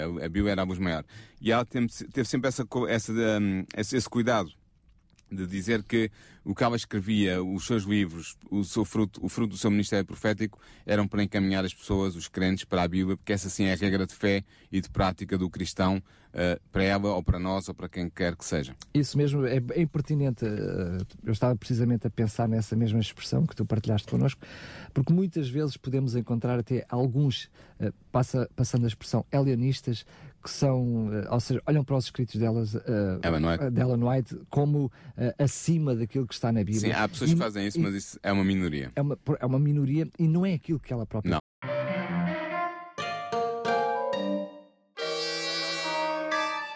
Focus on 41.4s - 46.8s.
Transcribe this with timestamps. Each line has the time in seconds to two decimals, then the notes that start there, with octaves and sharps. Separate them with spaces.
41.64 C3 D5
41.89 F#3 F4
42.09 F2
42.27 D#4 E4
42.52 F4
42.98 D5 D#5 F5
43.32 A#3
43.65 A#3 C5 F5 G5 G#5
43.95 C5 C#5 B5
44.13 G3 D4 D5 A#5
44.98 E3 G4 A#4 C#5 D#5
45.84 D#4
46.31 D5 A5 D6 G#6 B6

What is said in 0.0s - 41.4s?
A Bíblia era a luz maior. E ela teve, teve sempre essa, essa, um, esse, esse cuidado de dizer que o que ela escrevia, os seus livros, o seu fruto, o fruto do seu ministério profético, eram para encaminhar as pessoas, os crentes, para a Bíblia, porque essa sim é a regra de fé e de prática do cristão, uh, para ela ou para nós ou para quem quer que seja. Isso mesmo, é, é impertinente. Uh, eu estava precisamente a pensar nessa mesma expressão que tu partilhaste connosco, porque muitas vezes podemos encontrar até alguns, uh, passa, passando a expressão, alienistas, que são, ou seja, olham para os escritos delas, uh, Ellen White. de Ellen White como uh, acima daquilo que está na Bíblia. Sim, há pessoas e, que fazem isso, e, mas isso é uma minoria. É uma, é uma minoria e não é aquilo que ela própria não.